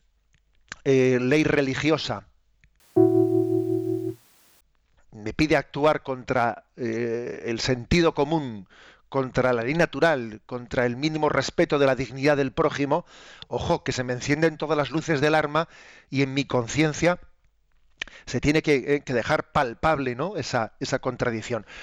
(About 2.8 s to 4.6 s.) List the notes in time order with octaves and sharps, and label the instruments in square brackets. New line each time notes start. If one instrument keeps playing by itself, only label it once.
[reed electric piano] A#2 E4 F#4